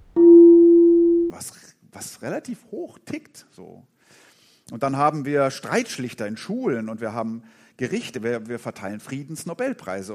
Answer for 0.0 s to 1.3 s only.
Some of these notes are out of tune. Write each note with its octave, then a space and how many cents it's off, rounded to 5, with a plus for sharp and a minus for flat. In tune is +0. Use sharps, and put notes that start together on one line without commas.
F4 -45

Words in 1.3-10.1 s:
was, was relativ hoch tickt. So. Und dann haben wir Streitschlichter in Schulen und wir haben Gerichte, wir, wir verteilen Friedensnobelpreise